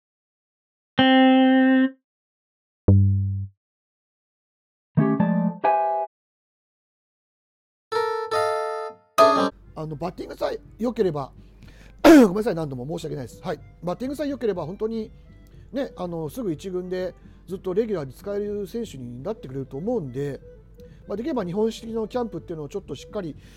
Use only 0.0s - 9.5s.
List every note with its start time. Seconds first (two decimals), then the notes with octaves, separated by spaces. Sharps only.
0.99 C4
2.88 G2
4.97 D#3 A3 C#4 G4
5.20 F3 G#3 A3 D5 A5
5.64 G4 B4 C5 E5 G#5
7.92 A4 A#4
8.32 A4 D#5 F5
9.18 C#4 D4 G#4 A4 B4 E5 D#6
9.36 G3 C4 C#4 A4 D#5